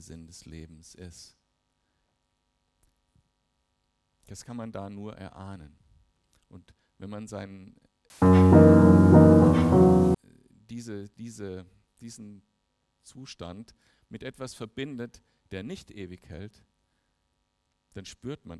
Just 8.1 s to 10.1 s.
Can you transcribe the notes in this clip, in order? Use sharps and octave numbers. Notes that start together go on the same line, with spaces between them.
F#2
E3 A#3 D#4
F#2
E3 A#3 D#4
E2
C#3 F#3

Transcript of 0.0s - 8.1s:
Sinn des Lebens ist. Das kann man da nur erahnen. Und wenn man seinen,